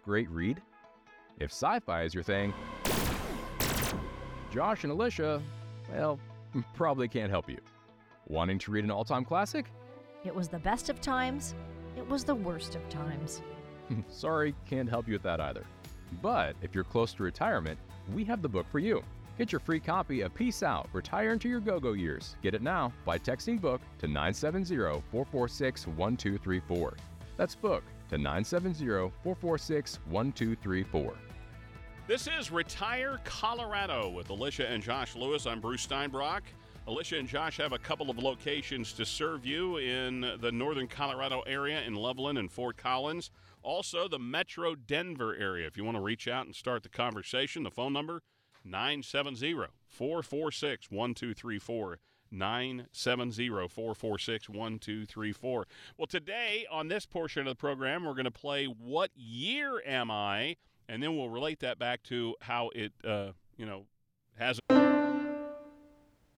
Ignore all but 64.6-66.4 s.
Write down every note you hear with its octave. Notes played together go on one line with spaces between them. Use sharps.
C4
D4